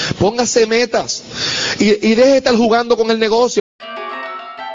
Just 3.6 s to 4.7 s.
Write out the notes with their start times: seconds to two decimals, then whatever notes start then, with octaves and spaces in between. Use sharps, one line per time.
3.80 A#3 E4 D5 G6
3.96 F#4 G#4 C#5 D6
4.09 C4 E5 A#5
4.23 F#4 E6
4.39 F5
4.57 A4 E5 G5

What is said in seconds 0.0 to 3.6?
Póngase metas y, deje de estar jugando con el negocio.